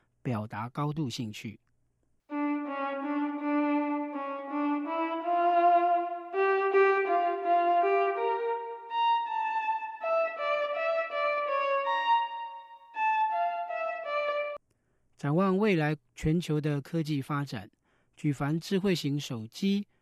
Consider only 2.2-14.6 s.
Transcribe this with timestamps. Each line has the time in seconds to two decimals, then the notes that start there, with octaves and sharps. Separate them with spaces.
2.30 D4
2.67 C#4
3.03 D4
3.40 D4
4.14 C#4
4.50 D4
4.87 E4
5.24 F4
6.34 G4
6.72 G4
7.07 F4
7.44 F4
7.82 G4
8.18 A#4
8.91 A#5
9.28 A5
10.02 E5
10.39 D5
10.76 E5
11.12 D5
11.48 C#5
11.86 A#5
12.95 A5
13.32 F5
13.70 E5
14.06 D5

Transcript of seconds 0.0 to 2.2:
表达高度兴趣。